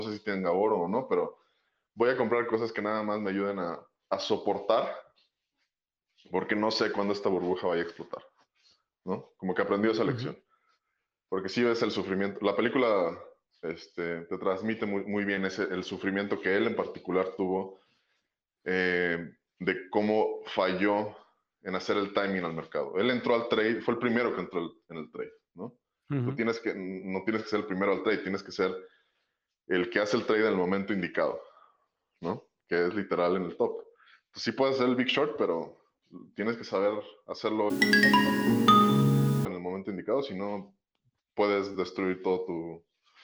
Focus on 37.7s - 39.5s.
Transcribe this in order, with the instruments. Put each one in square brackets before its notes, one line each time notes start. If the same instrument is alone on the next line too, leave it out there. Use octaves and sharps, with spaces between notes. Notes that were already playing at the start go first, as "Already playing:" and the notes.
Already playing: [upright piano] G#3 C#4 F#4
[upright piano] G#3 [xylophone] B6
[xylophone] G#6
[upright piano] C#4 [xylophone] A#6
[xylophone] B5
[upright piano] C#4
A#2
[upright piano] G#3 [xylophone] D#6
[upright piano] C#3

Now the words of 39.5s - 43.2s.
en el momento indicado, si no puedes destruir todo tu,